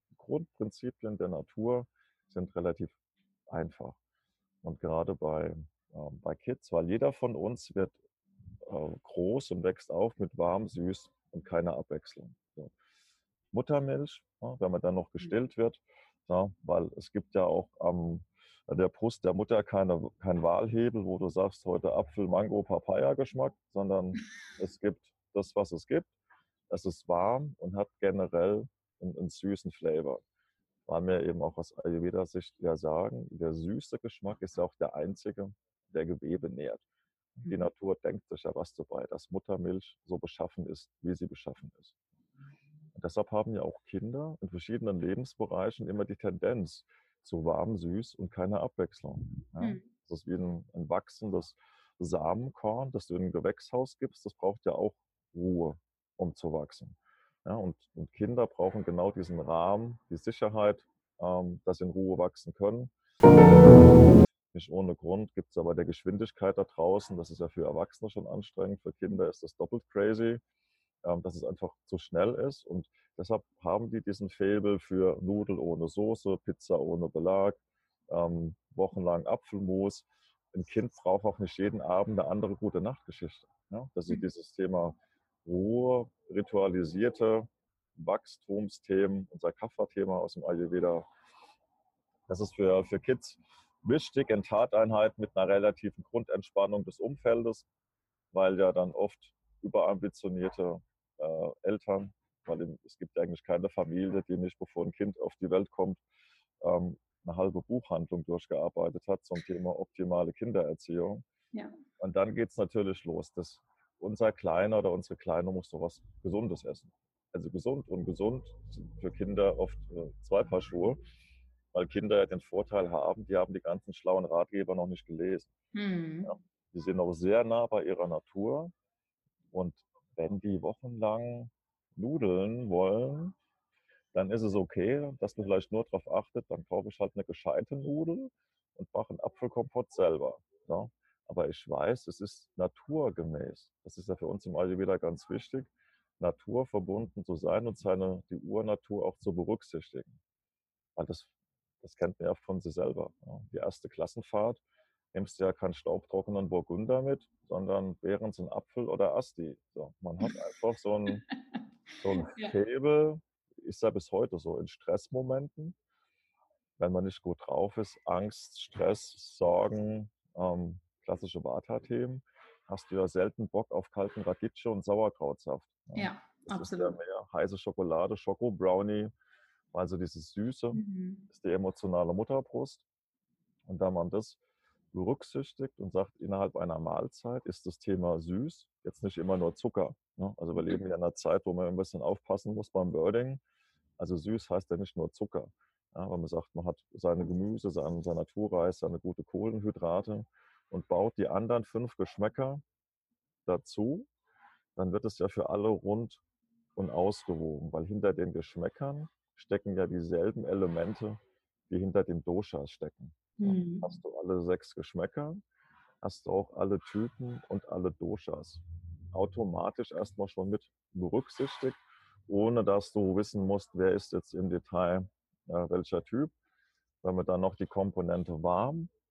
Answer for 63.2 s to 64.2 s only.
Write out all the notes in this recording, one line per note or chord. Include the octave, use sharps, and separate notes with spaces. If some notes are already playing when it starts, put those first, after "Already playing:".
F2 D3 F3 A#3 A#4
A4
B4
F1 E2 B2
C#3 F3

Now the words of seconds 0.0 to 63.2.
Grundprinzipien der Natur sind relativ einfach. Und gerade bei, ähm, bei Kids, weil jeder von uns wird äh, groß und wächst auf mit warm, süß und keiner Abwechslung. So. Muttermilch, ja, wenn man dann noch gestillt wird, ja, weil es gibt ja auch am der Brust der Mutter keine, kein Wahlhebel, wo du sagst, heute Apfel, Mango, Papaya-Geschmack, sondern es gibt das, was es gibt. Es ist warm und hat generell einen, einen süßen Flavor. Weil wir eben auch aus Ayurveda-Sicht ja sagen, der süße Geschmack ist ja auch der einzige, der Gewebe nährt. Die Natur denkt sich ja was dabei, dass Muttermilch so beschaffen ist, wie sie beschaffen ist. Und deshalb haben ja auch Kinder in verschiedenen Lebensbereichen immer die Tendenz zu warm, süß und keine Abwechslung. Ja? Mhm. Das ist wie ein, ein wachsendes Samenkorn, das du in ein Gewächshaus gibst. Das braucht ja auch Ruhe, um zu wachsen. Ja, und, und Kinder brauchen genau diesen Rahmen, die Sicherheit, ähm, dass sie in Ruhe wachsen können.